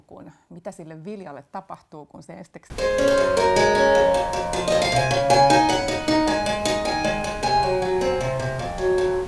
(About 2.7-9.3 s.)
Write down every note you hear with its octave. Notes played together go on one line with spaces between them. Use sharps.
G#3 C5
C#4
C5
F#2
F#2 A#4
G#3
C#4
F2
F2
F2
F3
F2 D#5
F5
C3 G#5
C#3
C#3 G#5
D#4 G#5
C#3 F#5
D#4
D#4
G#3 G#5
G#3
D#4
D#3 G#5
G#3
G#3
C3 G#5
F#3
F#3
C4
C3
C3
F2
F#3
F2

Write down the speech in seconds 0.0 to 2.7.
kun, mitä sille viljalle tapahtuu, kun se ensiksi